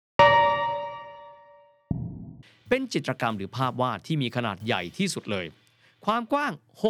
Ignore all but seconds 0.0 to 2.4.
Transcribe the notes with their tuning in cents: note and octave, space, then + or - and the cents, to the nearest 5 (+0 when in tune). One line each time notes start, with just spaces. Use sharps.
D5 -30 A#5 +0